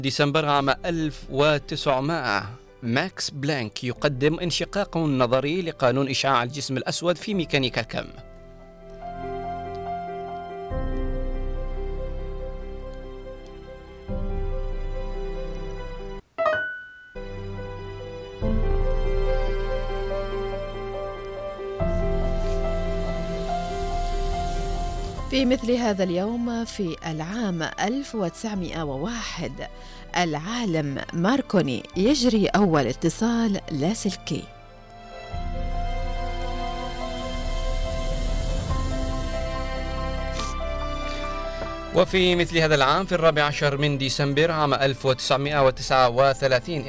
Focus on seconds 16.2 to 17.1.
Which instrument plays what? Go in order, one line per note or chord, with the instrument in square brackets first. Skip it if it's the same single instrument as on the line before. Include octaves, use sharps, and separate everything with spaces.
[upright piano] E5
D#5
F#6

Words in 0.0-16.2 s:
ديسمبر عام 1900 ماكس بلانك يقدم اشتقاق نظري لقانون إشعاع الجسم الأسود في ميكانيكا الكم.